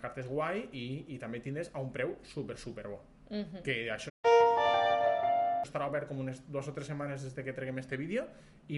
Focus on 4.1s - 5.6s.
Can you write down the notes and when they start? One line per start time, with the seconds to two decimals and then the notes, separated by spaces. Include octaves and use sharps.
4.24 A#4 F5
4.40 A#5
4.57 D5 A5
4.65 F5
4.73 G5
4.90 F5
5.01 D5
5.06 E5
5.23 F5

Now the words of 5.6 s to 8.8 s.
estarà obert com unes dues o tres setmanes des de que treguem este vídeo i